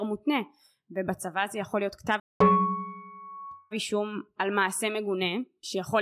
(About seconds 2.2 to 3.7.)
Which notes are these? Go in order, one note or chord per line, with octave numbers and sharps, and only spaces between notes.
F#3 G3 G#4 C#6